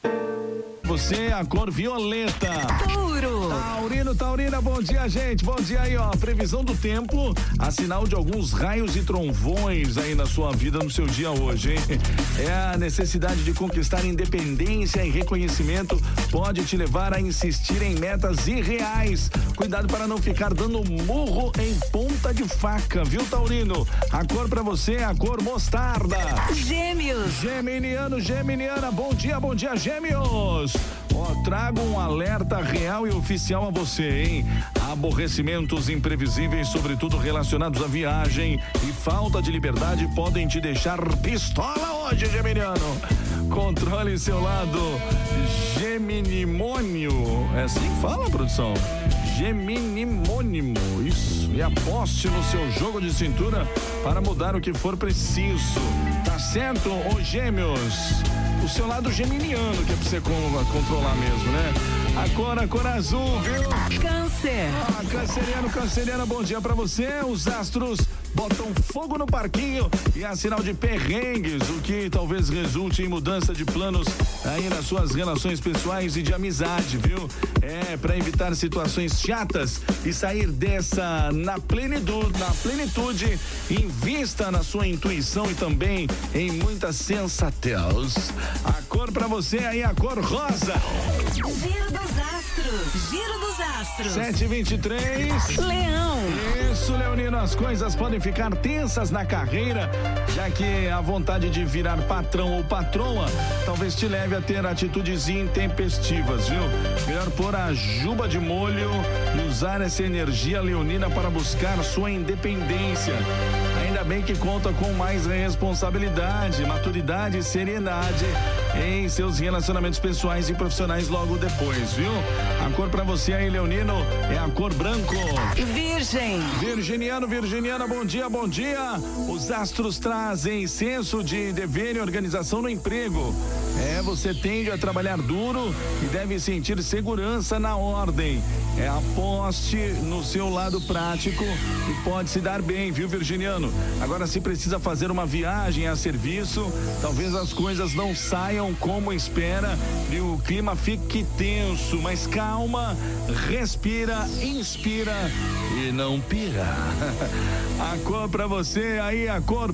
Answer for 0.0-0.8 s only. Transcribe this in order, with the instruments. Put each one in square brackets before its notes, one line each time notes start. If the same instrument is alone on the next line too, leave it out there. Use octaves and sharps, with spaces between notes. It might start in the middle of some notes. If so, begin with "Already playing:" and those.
[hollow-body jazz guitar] A#2 A3 A#3 D4